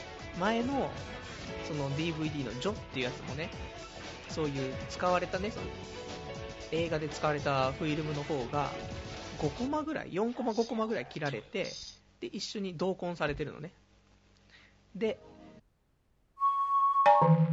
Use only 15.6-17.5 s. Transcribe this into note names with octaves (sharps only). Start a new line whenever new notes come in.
C#6
D5 G#5 A#5
D#3 E3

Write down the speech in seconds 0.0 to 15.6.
前の その DVD のジョっていうやつもね、そういう使われたね、その映画で使われたフィルムの方が 5コマぐらい、4コマ5コマぐらい切られて、で、一緒に同梱されてるのね。で、